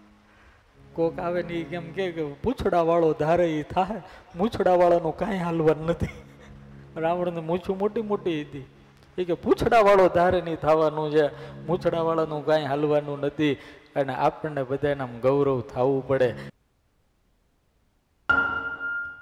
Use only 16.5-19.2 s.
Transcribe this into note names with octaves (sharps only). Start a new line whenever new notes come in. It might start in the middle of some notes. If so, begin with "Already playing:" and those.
F6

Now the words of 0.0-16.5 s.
કોક આવે ને એ કેમ કે પૂછડા વાળો ધારે એ થાય. મૂછડા વાળાનું કાંઈ હાલવાનું નથી. રાવણને મૂછું મોટી મોટી હતી. એ કે પૂછડા વાળો ધારે નહીં થવાનું છે. મૂછડા વાળાનું કાંઈ હાલવાનું નથી. અને આપણને બધાને આમ ગૌરવ થવું પડે